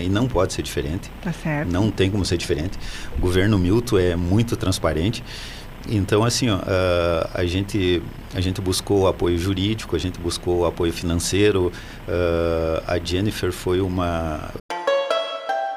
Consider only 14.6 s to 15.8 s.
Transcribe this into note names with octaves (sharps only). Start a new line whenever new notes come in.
F3
C#5
E5
G5